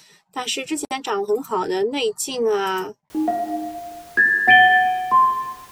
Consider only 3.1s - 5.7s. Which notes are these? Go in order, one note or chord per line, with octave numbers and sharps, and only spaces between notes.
D#4
F5
G#6 A6
F#5 A6 D7 D#7 G7
C6